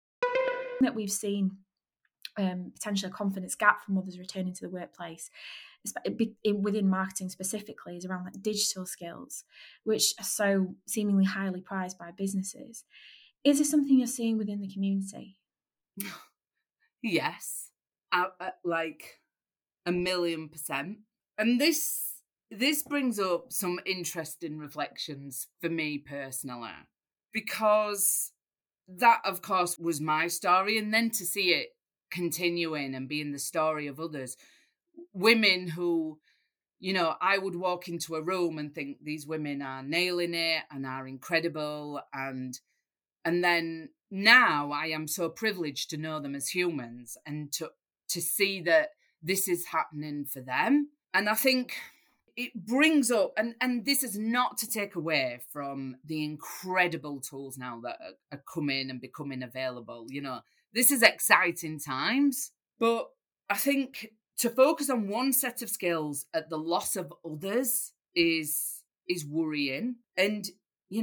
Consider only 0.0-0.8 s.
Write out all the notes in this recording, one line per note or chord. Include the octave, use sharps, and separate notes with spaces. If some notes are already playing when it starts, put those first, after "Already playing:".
B4
C5
B4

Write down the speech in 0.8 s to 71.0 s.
that we've seen um, potentially a confidence gap from mothers returning to the workplace within marketing specifically is around like digital skills which are so seemingly highly prized by businesses. Is this something you're seeing within the community? Yes. Like a million percent. And this this brings up some interesting reflections for me personally because that of course was my story and then to see it continuing and being the story of others. Women who, you know, I would walk into a room and think these women are nailing it and are incredible and and then now I am so privileged to know them as humans and to to see that this is happening for them. And I think it brings up and and this is not to take away from the incredible tools now that are, are coming and becoming available you know this is exciting times, but I think to focus on one set of skills at the loss of others is is worrying. And you